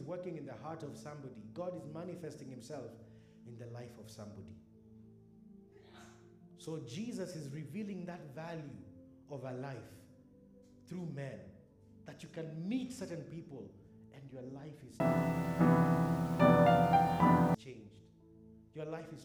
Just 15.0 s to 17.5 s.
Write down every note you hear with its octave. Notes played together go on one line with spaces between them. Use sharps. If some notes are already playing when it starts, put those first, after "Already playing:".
Already playing: F2 C3 E3 B3 D4 E5
F2 C3 E3 B3 D4
F2 C3 E3 B3 D4 D5
F5
G5
F2 C3 E3 B3 D4 B5